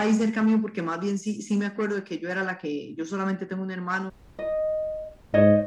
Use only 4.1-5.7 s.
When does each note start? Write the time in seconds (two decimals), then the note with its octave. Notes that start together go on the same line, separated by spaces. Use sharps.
4.39 D#5
5.34 G#2 C5 C#5 D#5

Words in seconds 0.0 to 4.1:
ahí cerca mío, porque más bien sí, sí me acuerdo de que yo era la que, yo solamente tengo un hermano,